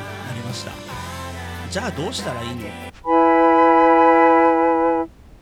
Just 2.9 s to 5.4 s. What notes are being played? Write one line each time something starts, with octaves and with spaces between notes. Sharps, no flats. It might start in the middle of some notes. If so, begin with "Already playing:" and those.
E4 B4 G#5 B5